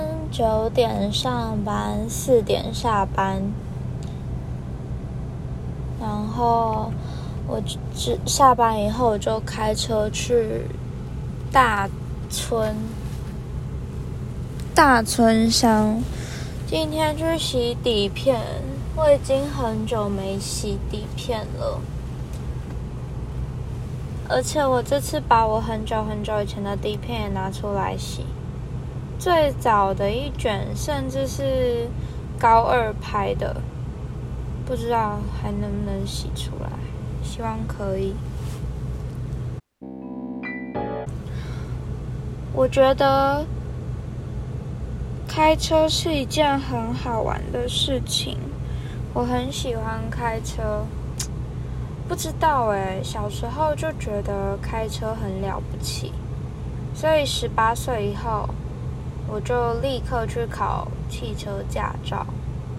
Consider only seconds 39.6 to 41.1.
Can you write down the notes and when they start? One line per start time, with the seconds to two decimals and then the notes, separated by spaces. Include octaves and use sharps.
39.82 C2
40.02 B3
40.43 B6 D7
40.75 B1 G2 A4 C#5 D5 G#5